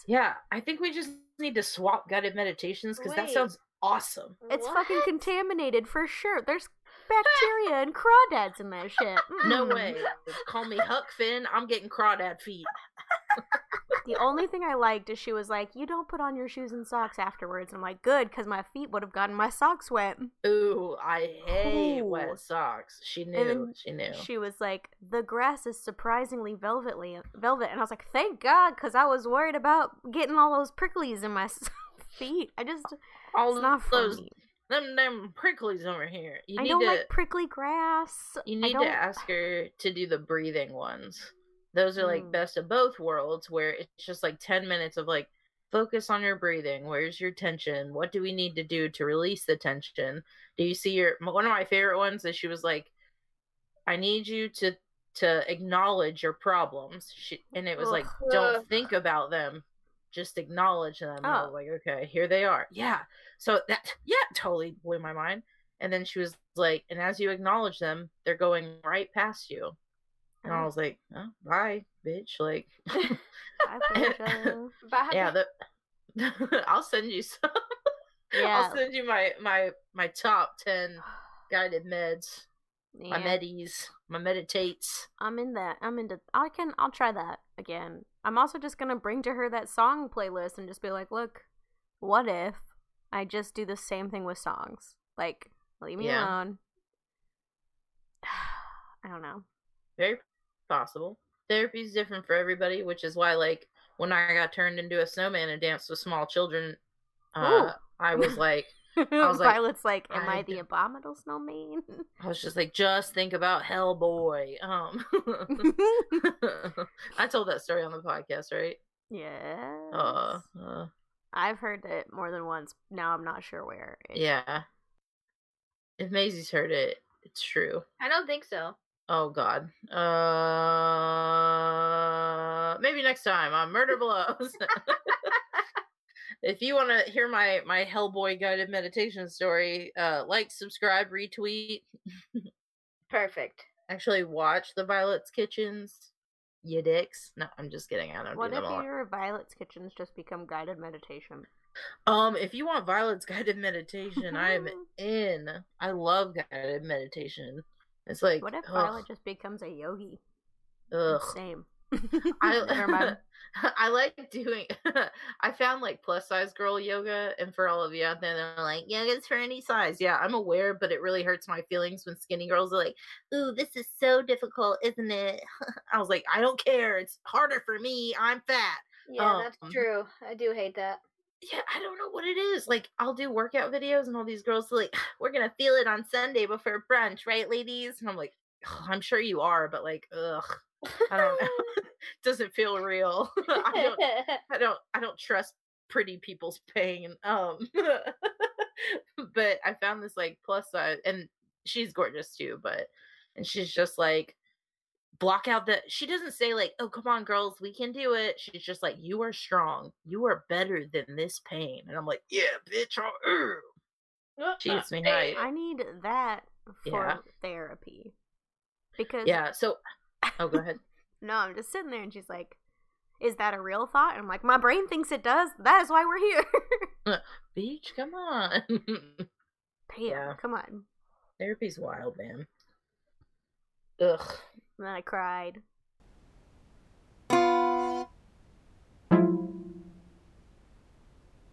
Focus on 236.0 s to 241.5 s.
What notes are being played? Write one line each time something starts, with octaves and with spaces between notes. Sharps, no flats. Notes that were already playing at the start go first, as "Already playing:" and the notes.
B3 F4
F3 F#3 G#3 E4 F4